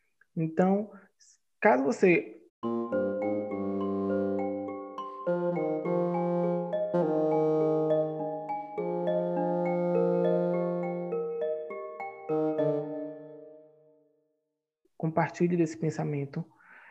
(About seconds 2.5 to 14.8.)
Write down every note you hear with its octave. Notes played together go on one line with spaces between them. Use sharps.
A#2 C6
G2 C5
G#2 G5
G2 G4
C6
C5
G5
G4
C6
F3 C5
F3
D#3 G5
F3 G4
G#5
G#4
D#5
F3
D#3 D4
G#5
G#4
D#5
D4
G#5
F3 G#4
D#5
D4
G5
A#4
D#5
G4
G5
A#4
D#5
G4
G5
D#3 A#4
D3 D#5